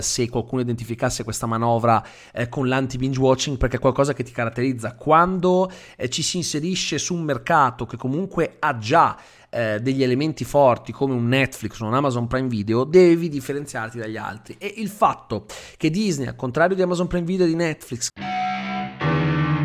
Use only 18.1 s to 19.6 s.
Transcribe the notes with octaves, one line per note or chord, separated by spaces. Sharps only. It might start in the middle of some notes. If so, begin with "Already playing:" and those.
C2 F#5
E2 D3 D#3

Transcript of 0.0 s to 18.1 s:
se qualcuno identificasse questa manovra con l'anti-binge watching perché è qualcosa che ti caratterizza. Quando eh, ci si inserisce su un mercato che comunque ha già eh, degli elementi forti come un Netflix o un Amazon Prime Video, devi differenziarti dagli altri. E il fatto che Disney, al contrario di Amazon Prime Video e di Netflix,